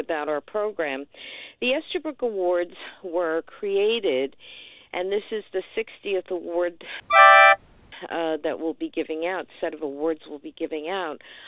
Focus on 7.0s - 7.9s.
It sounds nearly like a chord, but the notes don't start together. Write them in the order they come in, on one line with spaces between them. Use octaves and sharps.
D6 E5 G5 D5